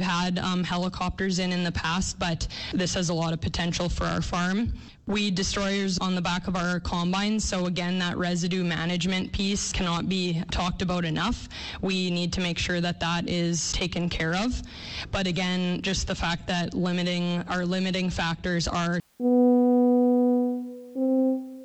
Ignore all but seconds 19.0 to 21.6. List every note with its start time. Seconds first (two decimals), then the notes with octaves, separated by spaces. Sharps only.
19.22 B3
20.96 C4